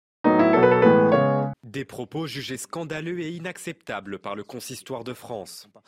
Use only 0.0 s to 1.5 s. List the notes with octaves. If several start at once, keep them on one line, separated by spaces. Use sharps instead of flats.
A2 F#3 B3 D#4
E4
B2 F#3 B3 A4
B4
A4
A2 E3 G#3 B3 B4
C#3 G#3 B3 C#5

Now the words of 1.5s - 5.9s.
Des propos jugés scandaleux et inacceptables par le consistoire de France.